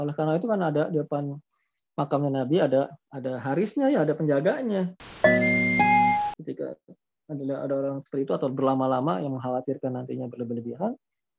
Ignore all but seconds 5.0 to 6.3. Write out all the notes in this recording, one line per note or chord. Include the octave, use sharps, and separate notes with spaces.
A2 F#3 B3 D#5 B6
C7
G#5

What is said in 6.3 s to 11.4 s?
Ketika ada ada orang seperti itu atau berlama-lama yang mengkhawatirkan nantinya berlebihan